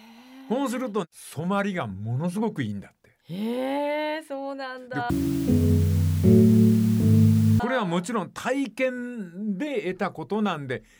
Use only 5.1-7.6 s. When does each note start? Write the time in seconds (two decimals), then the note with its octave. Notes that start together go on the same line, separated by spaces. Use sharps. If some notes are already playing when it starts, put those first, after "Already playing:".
Already playing: E2 C#3 F#3 C#4 E4
5.48 F#2 D#3 G#3 B3
6.24 A2 F#3 A3
7.00 G#2 D#3 A3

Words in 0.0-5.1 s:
そうすると染まりがものすごくいいんだって。へえ、そうなんでだ。